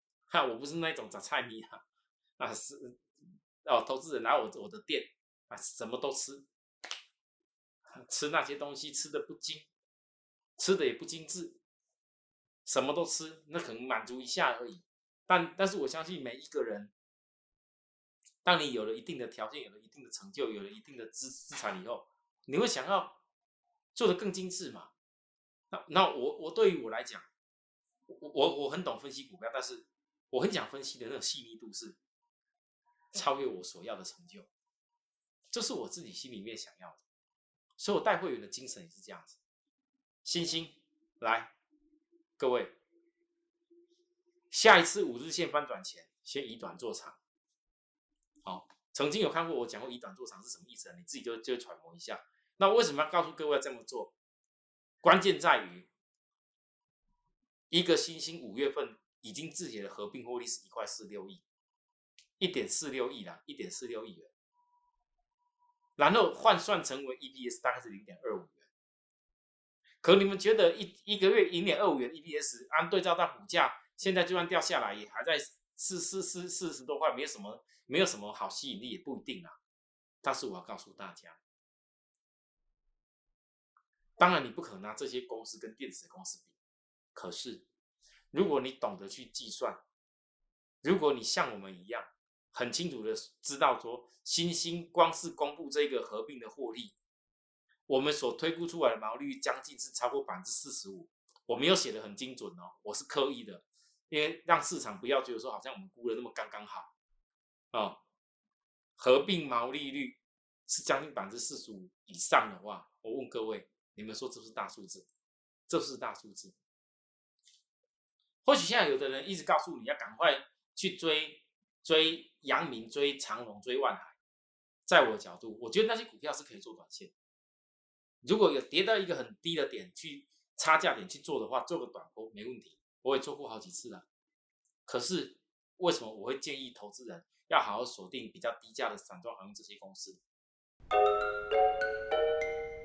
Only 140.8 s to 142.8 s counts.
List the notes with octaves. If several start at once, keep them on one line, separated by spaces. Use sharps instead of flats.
G#4 C5 D#5 F#5 D#6
E6
F6
A4 C#5 F#5
F#6
A#4 D#5 G5
C7